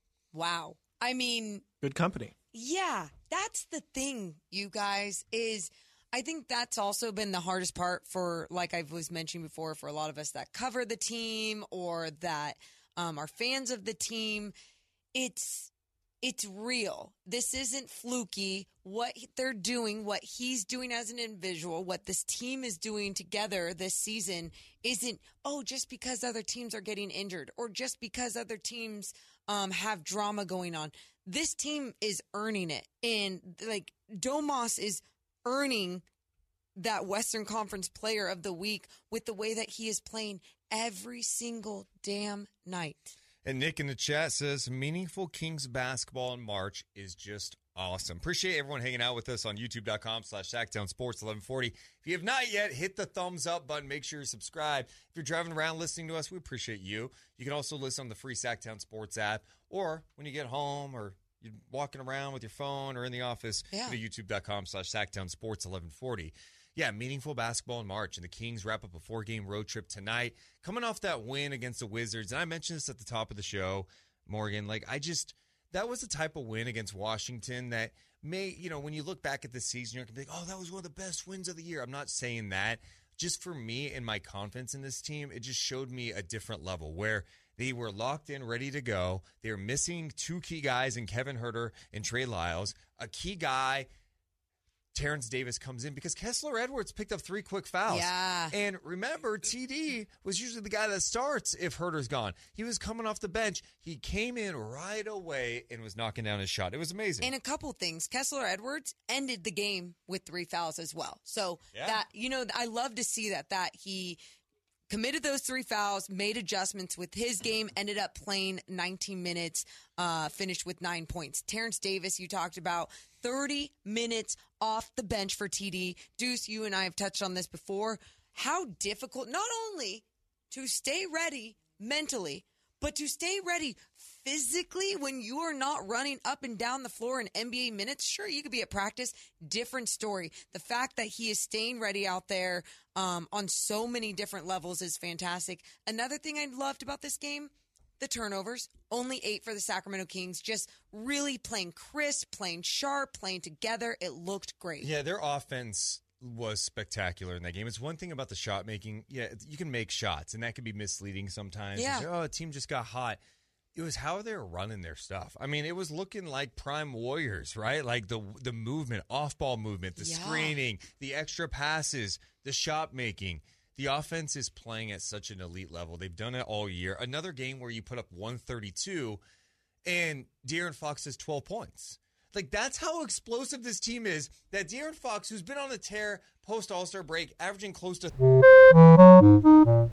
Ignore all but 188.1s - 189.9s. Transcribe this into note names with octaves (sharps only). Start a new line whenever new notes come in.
C3
C5
E3
F#3
G#2
D#4
A#2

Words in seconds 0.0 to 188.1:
Wow. I mean, Good company. Yeah, that's the thing, you guys, is I think that's also been the hardest part for, like I was mentioning before, for a lot of us that cover the team or that um, are fans of the team. It's it's real. This isn't fluky. What they're doing, what he's doing as an individual, what this team is doing together this season isn't, oh, just because other teams are getting injured or just because other teams um, have drama going on. This team is earning it. And like Domas is earning that Western Conference player of the week with the way that he is playing every single damn night. And Nick in the chat says meaningful Kings basketball in March is just awesome. Appreciate everyone hanging out with us on youtube.com slash Sactown Sports 1140. If you have not yet, hit the thumbs up button. Make sure you subscribe. If you're driving around listening to us, we appreciate you. You can also listen on the free Sactown Sports app or when you get home or you're walking around with your phone or in the office, Yeah. go to youtube.com slash Sactown Sports 1140. Yeah, meaningful basketball in March, and the Kings wrap up a four game road trip tonight. Coming off that win against the Wizards, and I mentioned this at the top of the show, Morgan. Like, I just, that was the type of win against Washington that may, you know, when you look back at the season, you're going to be like, oh, that was one of the best wins of the year. I'm not saying that. Just for me and my confidence in this team, it just showed me a different level where they were locked in, ready to go. They were missing two key guys in Kevin Huerter and Trey Lyles. A key guy Terence Davis comes in because Kessler Edwards picked up three quick fouls. Yeah. And remember, TD was usually the guy that starts if Huerter's gone. He was coming off the bench. He came in right away and was knocking down his shot. It was amazing. And a couple things. Kessler Edwards ended the game with three fouls as well. So Yeah. that you know, I love to see that that he committed those three fouls, made adjustments with his game, ended up playing 19 minutes, uh, finished with nine points. Terence Davis, you talked about 30 minutes off the bench for TD. Deuce, you and I have touched on this before. How difficult, not only to stay ready mentally, but to stay ready physically when you are not running up and down the floor in NBA minutes. Sure, you could be at practice, different story. The fact that he is staying ready out there um, on so many different levels is fantastic. Another thing I loved about this game. The turnovers, only eight for the Sacramento Kings, just really playing crisp, playing sharp, playing together. It looked great. Yeah, their offense was spectacular in that game. It's one thing about the shot making. Yeah, you can make shots, and that can be misleading sometimes. Yeah. Say, oh, a team just got hot. It was how they were running their stuff. I mean, it was looking like prime warriors, right? Like the the movement, off ball movement, the Yeah. screening, the extra passes, the shot making. The offense is playing at such an elite level. They've done it all year. Another game where you put up 132 and De'Aaron Fox has 12 points. Like that's how explosive this team is. That De'Aaron Fox, who's been on the tear post All Star break, averaging close to